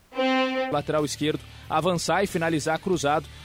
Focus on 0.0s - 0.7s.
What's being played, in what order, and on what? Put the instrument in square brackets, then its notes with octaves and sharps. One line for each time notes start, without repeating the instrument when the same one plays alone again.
[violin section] C4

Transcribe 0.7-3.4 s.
lateral esquerdo, avançar e finalizar cruzado